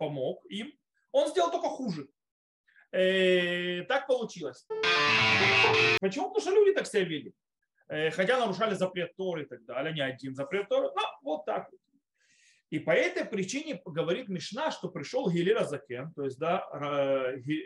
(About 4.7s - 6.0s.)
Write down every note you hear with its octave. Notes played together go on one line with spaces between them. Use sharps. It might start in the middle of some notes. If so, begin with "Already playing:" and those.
Already playing: A4
F3
D3
A2
A2
G2
A2 G4
A2
A4
A#2